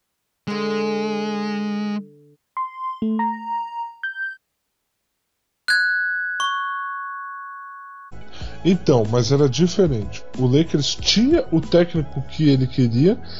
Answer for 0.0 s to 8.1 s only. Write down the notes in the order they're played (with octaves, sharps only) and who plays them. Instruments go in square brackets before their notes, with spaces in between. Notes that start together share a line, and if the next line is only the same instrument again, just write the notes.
[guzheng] D3 C4 [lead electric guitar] G#3
[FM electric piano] C6
A3
A#5
G6
[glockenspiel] F#6 G#6
C#6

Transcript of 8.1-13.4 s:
Então, mas era diferente. O Lakers tinha o técnico que ele queria,